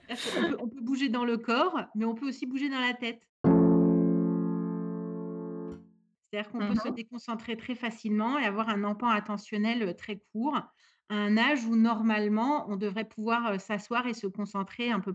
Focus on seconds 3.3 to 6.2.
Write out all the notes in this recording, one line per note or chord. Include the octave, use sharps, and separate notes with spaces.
F3 A3 C#4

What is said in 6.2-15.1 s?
C'est-à-dire qu'on peut se mhm. déconcentrer très facilement et avoir un empan attentionnel euh, très court, à un âge où normalement on devrait pouvoir euh, s'asseoir et se concentrer un peu